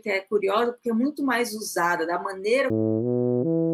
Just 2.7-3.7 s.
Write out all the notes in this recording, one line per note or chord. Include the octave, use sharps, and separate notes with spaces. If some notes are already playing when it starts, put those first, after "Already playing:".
Already playing: A2
B2
E3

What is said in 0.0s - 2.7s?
que é curiosa, porque é muito mais usada, da maneira